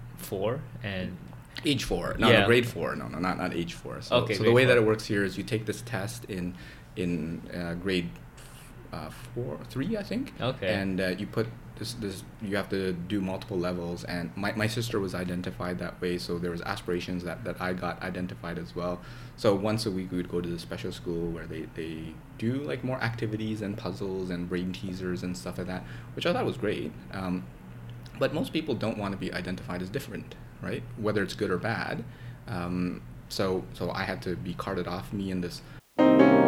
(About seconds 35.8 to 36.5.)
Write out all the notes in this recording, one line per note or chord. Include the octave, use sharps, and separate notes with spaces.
C2 C3 D#3 A#3 C4 D#4
C#4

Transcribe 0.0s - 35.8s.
four and Age four, no, yeah. no, grade four. No, no, not not age four. So, okay, so the way four. that it works here is you take this test in in uh, grade uh, four, three, I think. Okay. And uh, you put this this you have to do multiple levels, and my, my sister was identified that way, so there was aspirations that, that I got identified as well. So once a week we would go to the special school where they, they do like more activities and puzzles and brain teasers and stuff like that, which I thought was great. Um, but most people don't want to be identified as different right? Whether it's good or bad. Um, so so I had to be carted off me and this